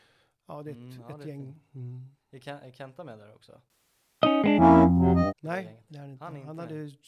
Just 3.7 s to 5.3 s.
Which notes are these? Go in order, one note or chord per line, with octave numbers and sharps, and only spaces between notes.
C#4 D#4 D#5
G#3 B3 D4
F2 A#3 C#4 E4
C3 F#3
G2 D#5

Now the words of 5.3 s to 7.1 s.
Nej, det är inte. Han, han hade,